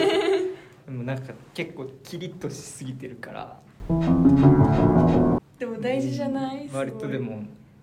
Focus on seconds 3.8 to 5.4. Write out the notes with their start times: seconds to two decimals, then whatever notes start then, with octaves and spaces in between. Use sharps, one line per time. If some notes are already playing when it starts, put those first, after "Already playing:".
3.89 E3
4.07 F2
4.25 C#3
4.43 D2
4.60 A2
4.78 A#1
4.95 E2
5.13 E1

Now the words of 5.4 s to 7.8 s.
でも大事じゃない？割とでも